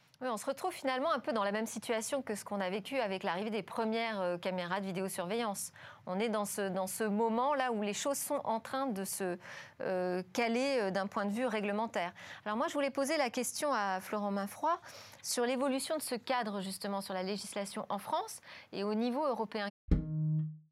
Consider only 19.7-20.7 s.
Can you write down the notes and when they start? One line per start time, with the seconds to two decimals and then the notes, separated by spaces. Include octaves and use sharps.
19.91 D#3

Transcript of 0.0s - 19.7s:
Oui, on se retrouve finalement un peu dans la même situation que ce qu'on a vécu avec l'arrivée des premières euh, caméras de vidéosurveillance. On est dans ce, dans ce moment-là où les choses sont en train de se euh, caler euh, d'un point de vue réglementaire. Alors moi, je voulais poser la question à Florent Mainfroy sur l'évolution de ce cadre justement sur la législation en France et au niveau européen.